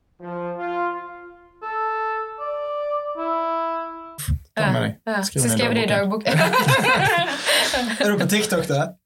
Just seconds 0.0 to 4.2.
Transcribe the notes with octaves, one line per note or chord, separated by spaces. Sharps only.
F3
F4
A4
D5
E4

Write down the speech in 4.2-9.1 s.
Ta med deg. Ja. Skriv Så den i skriver det i dagboken. dagboken. Er du på TikTok, da?